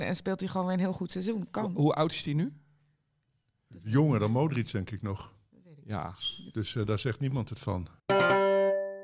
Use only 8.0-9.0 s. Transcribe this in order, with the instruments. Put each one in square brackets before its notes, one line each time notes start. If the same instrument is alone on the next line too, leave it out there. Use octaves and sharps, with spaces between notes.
[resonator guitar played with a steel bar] G3
F3
G3